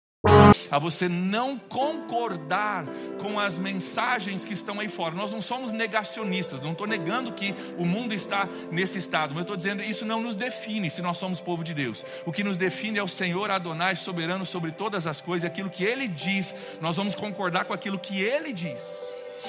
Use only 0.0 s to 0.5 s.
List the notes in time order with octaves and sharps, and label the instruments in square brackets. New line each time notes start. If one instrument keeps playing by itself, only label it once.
[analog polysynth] F#2 C#3 G#3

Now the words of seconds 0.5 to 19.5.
a você não concordar com as mensagens que estão aí fora. Nós não somos negacionistas, não estou negando que o mundo está nesse estado, mas eu estou dizendo isso não nos define se nós somos povo de Deus. O que nos define é o Senhor Adonai, soberano sobre todas as coisas, aquilo que Ele diz, nós vamos concordar com aquilo que Ele diz.